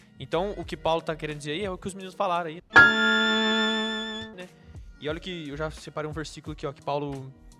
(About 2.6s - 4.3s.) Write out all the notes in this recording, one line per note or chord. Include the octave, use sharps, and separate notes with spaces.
A3 F6 G#6 A6